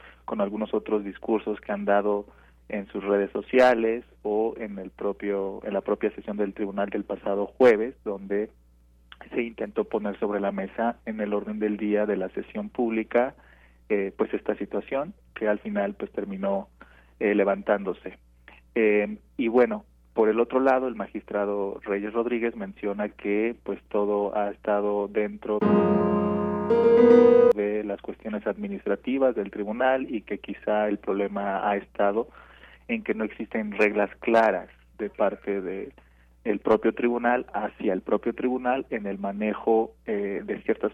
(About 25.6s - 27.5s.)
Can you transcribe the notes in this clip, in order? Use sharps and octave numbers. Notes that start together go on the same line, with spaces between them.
F#2 F3 G#3
A#3
A#3
B3
B3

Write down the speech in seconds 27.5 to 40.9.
de las cuestiones administrativas del tribunal y que quizá el problema ha estado en que no existen reglas claras de parte de el propio tribunal hacia el propio tribunal en el manejo eh, de ciertas